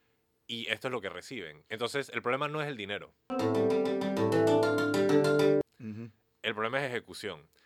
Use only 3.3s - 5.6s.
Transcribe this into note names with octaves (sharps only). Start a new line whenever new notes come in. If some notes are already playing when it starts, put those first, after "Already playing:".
Already playing: B3 C4
A2
G3
G3
G3
G3
A2
E3
D4
F4
F4
G3
D3
F4
G3